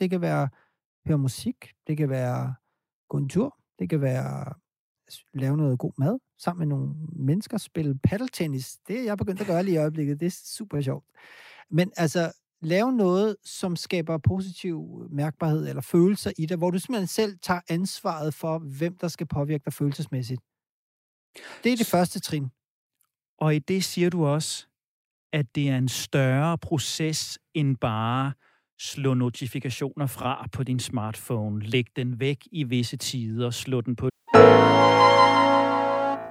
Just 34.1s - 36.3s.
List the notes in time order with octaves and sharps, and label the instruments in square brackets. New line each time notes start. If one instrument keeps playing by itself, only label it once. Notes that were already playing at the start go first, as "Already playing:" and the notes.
[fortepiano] A1 B3 E6 [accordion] C#4 [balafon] A4 A#4 [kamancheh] A#5 C6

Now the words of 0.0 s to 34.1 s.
Det kan være høre musik, det kan være gå en tur, det kan være lave noget god mad, sammen med nogle mennesker spille paddeltennis. Det er jeg begyndt at gøre lige i øjeblikket. Det er super sjovt. Men altså, lave noget, som skaber positiv mærkbarhed eller følelser i dig, hvor du simpelthen selv tager ansvaret for, hvem der skal påvirke dig følelsesmæssigt. Det er det første trin. Og i det siger du også, at det er en større proces end bare slå notifikationer fra på din smartphone, læg den væk i visse tider, slå den på